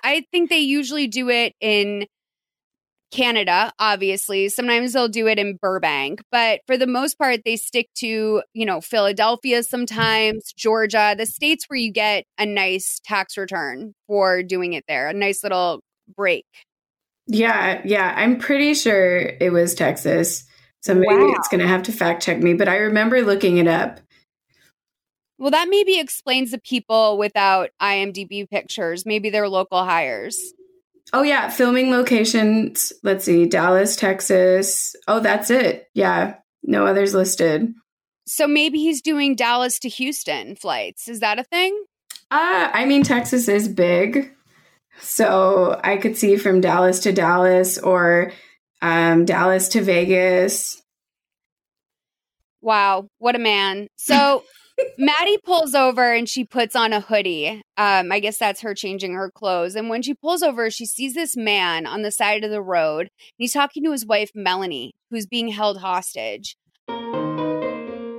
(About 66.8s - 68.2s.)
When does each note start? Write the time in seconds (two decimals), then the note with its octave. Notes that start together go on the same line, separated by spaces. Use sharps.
66.88 A#3 A#4
67.13 D#3 C5
67.38 D#4 B4
67.62 A#3 C5
67.87 A#3